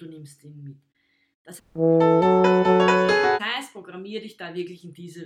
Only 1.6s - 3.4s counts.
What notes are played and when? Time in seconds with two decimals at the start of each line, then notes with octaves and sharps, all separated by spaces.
1.78 E3
2.00 A4
2.21 F#3 A4
2.44 B4
2.65 F#3 A4
2.80 C#5
2.88 B4
3.09 G#4
3.23 F#4